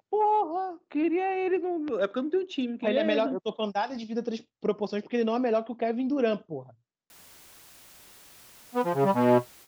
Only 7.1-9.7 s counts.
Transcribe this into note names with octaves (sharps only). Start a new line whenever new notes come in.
B3
F3
C#3
G3
B2